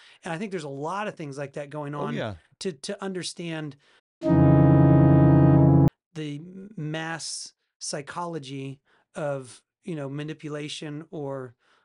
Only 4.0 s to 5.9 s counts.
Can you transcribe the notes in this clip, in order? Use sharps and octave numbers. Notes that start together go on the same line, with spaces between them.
F2 C#3 E3 D#4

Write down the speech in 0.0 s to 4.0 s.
And I think there's a lot of things like that going Oh, on yeah. to, to understand